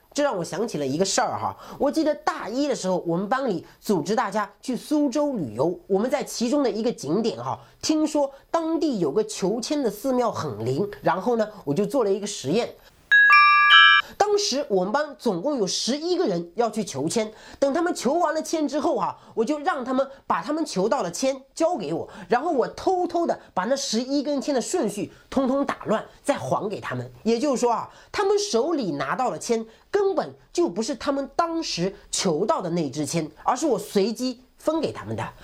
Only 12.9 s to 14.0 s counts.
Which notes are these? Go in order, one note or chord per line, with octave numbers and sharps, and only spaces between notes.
G#6
D6 D7
E6 G6 G#6 F#7 G7